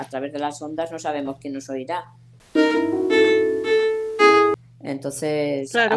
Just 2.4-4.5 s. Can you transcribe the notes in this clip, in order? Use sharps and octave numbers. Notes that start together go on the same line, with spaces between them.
D#4 A#4
E4
F#4
E4 A4
A4
E4 G#4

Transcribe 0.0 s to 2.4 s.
a través de las ondas no sabemos quién nos oirá.